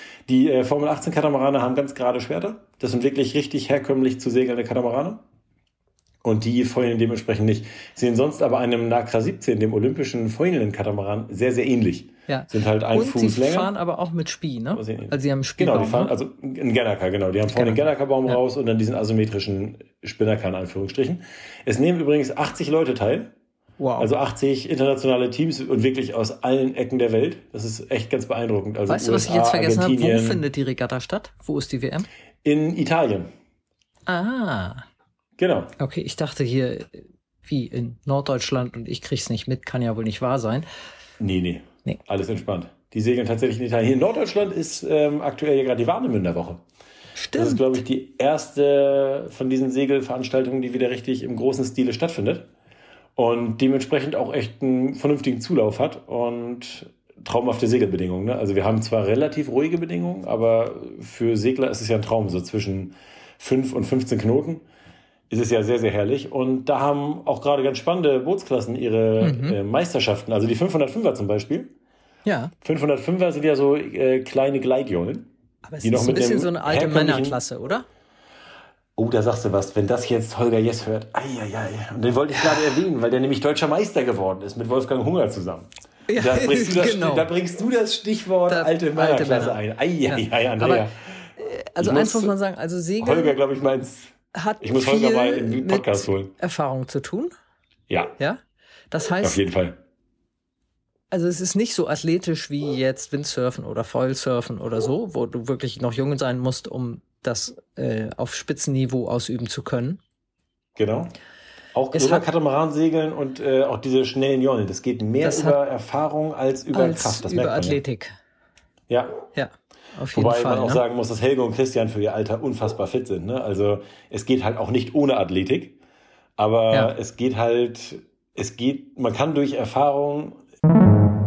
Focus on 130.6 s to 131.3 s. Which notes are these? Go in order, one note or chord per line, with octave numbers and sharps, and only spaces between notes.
D#3
E3
A3
F#3
G#2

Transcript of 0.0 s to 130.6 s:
Die äh, Formel 18 Katamarane haben ganz gerade Schwerter. Das sind wirklich richtig herkömmlich zu segelnde Katamarane. Und die foilen dementsprechend nicht. Sehen sonst aber einem Nakra 17, dem olympischen foilenden Katamaran, sehr, sehr ähnlich. Ja. Sind halt ein und Fuß sie länger. fahren aber auch mit Spie, ne? Sie- Also sie haben Spielbaum. Genau, die fahren, ne? also ein Gennaker, genau. Die haben vorne den Gennaker-Baum Ja. raus und dann diesen asymmetrischen Spinnaker in Anführungsstrichen. Es nehmen übrigens 80 Leute teil. wow. Also 80 internationale Teams und wirklich aus allen Ecken der Welt. Das ist echt ganz beeindruckend. Also weißt du, was ich USA, jetzt vergessen habe? Wo findet die Regatta statt? Wo ist die WM? In Italien. Ah, Genau. okay. Ich dachte hier, wie in Norddeutschland und ich krieg's nicht mit, kann ja wohl nicht wahr sein. Nee, nee. Nee. Alles entspannt. Die segeln tatsächlich in Italien. Hier in Norddeutschland ist ähm, aktuell ja gerade die Warnemünder-Woche. Das ist, Stimmt. glaube ich, die erste von diesen Segelveranstaltungen, die wieder richtig im großen Stile stattfindet. Und dementsprechend auch echt einen vernünftigen Zulauf hat und traumhafte Segelbedingungen. Ne? Also wir haben zwar relativ ruhige Bedingungen, aber für Segler ist es ja ein Traum, so zwischen 5 und 15 Knoten ist es ja sehr, sehr herrlich. Und da haben auch gerade ganz spannende Bootsklassen ihre Mhm. äh, Meisterschaften. Also die 505er zum Beispiel. Ja, 505er sind ja so äh, kleine Gleitjohlen. aber es Die ist noch ein mit bisschen so eine alte Männerklasse, oder? Oh, da sagst du was. Wenn das jetzt Holger Jess hört. Eieiei. Und den wollte ich gerade erwähnen, weil der nämlich deutscher Meister geworden ist mit Wolfgang Hunger zusammen. Ja, da, bringst du das, genau. da bringst du das Stichwort Da- alte alte Männerklasse Männer. ein. Eieiei, Ja. Andrea. Aber, Also Ich eins muss- man sagen, also Segeln Holger, glaube ich, meins. Hat ich muss viel mal in Podcast mit holen. Erfahrung zu tun, Ja, ja. Das auf heißt, jeden Fall. also es ist nicht so athletisch wie jetzt Windsurfen oder Foilsurfen oder so, wo du wirklich noch jung sein musst, um das äh, auf Spitzenniveau ausüben zu können. Genau. Auch Es über hat- Katamaran segeln und äh, auch diese schnellen Jollen. Das geht mehr Das über Erfahrung als über als Kraft. Das über merkt man ja. Athletik. Ja, Ja, auf jeden Wobei Fall. man auch ne? sagen muss, dass Helge und Christian für ihr Alter unfassbar fit sind. Ne? Also es geht halt auch nicht ohne Athletik, aber Ja. es geht halt, es geht, man kann durch Erfahrung